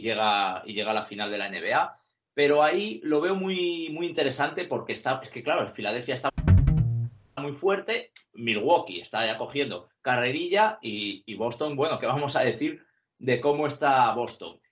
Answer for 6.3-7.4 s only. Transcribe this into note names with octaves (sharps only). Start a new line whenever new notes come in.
D#3
F#2
C#3
D#3
A#2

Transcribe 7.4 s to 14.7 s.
muy fuerte, Milwaukee está ya cogiendo carrerilla y, Boston, bueno, ¿qué vamos a decir de cómo está Boston?